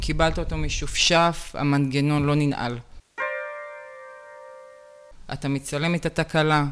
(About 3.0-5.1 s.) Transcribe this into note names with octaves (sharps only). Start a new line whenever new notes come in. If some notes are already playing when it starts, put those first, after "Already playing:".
A#4 C5 D5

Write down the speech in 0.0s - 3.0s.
קיבלת אותו משופשף, המנגנון לא ננעל.